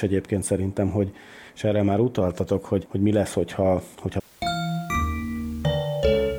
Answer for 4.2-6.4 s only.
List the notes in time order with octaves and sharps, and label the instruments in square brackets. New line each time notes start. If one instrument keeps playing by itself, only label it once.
[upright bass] E3 [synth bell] F5 F6
[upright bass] F#1 D#2 [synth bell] D6 B6 D7
[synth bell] D3 D#3 D5
[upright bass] C#2 [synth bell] A4 C#5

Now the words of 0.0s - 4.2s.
egyébként szerintem, hogy és erre már utaltatok, hogy, hogy mi lesz, hogyha, hogyha